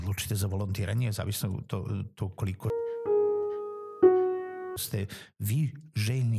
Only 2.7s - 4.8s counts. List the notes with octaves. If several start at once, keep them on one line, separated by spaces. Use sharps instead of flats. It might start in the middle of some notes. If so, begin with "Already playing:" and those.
Already playing: A#4
G#4
F#4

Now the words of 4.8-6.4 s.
ste vi željni